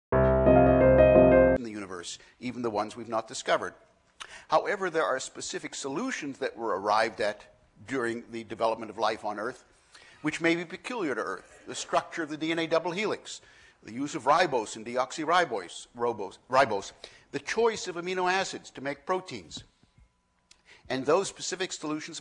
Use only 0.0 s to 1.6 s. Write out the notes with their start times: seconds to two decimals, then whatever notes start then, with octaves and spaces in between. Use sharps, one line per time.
0.12 C2
0.46 C3 F3 D#5
0.56 F5
0.66 D#5
0.81 C2 C5
0.98 D#5
1.14 C3 F3 D#5
1.32 C5